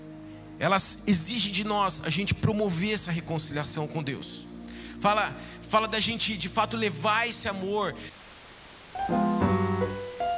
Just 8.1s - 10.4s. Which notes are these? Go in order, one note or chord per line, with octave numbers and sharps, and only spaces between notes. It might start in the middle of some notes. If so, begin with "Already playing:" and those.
F#5 G5
F3 G#3 B3 F4
G2 F#3
B4
F5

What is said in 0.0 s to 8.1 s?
elas exigem de nós a gente promover essa reconciliação com Deus. Fala, fala da gente de fato levar esse amor,